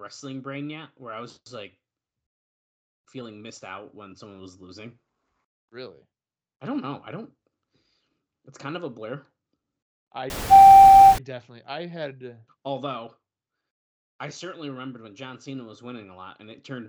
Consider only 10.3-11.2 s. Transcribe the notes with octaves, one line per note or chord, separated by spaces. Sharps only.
G5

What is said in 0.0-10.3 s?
wrestling brain yet where I was like feeling missed out when someone was losing. Really? I don't know. I don't It's kind of a blur. I